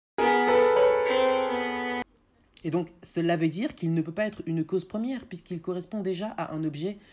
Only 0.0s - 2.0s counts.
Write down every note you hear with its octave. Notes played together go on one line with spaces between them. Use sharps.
B3 G#4 A#4
A4 B4
B4 C#5
C4
B3